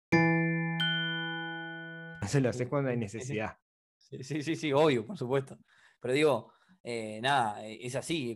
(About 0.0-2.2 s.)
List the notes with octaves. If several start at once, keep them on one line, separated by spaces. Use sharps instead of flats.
E3 A6 C7 D7
F#6 G7